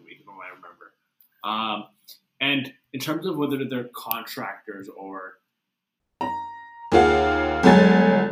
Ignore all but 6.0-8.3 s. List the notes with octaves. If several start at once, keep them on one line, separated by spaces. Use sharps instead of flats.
A#5
D#2 A#3 F4 G#4 F5 F#5
G1 F#3 G#3 A4 G#5 A6